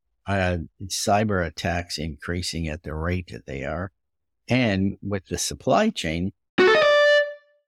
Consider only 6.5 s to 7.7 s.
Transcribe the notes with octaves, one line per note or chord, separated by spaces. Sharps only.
F#4
A4
D#5
D5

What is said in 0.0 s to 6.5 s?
uh, cyber attacks increasing at the rate that they are, and with the supply chain